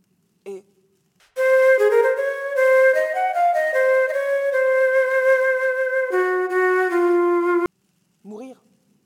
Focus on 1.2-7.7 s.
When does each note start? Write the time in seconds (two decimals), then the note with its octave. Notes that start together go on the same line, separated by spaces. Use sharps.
1.37 C5
1.79 G#4
1.91 A#4
2.03 C5
2.16 C#5
2.56 C5
2.95 D#5
3.15 F#5
3.34 F5
3.54 D#5
3.74 C5
4.09 D#5
4.13 C#5
4.52 C5
6.12 F#4
6.50 F#4
6.90 F4